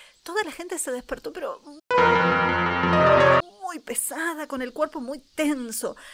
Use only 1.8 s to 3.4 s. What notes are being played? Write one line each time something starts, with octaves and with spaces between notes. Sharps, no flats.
B4
F2 A#4
F2
F2
F2
F2
F2
D#5
C3
D5
C3 C#5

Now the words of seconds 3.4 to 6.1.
muy pesada, con el cuerpo muy tenso,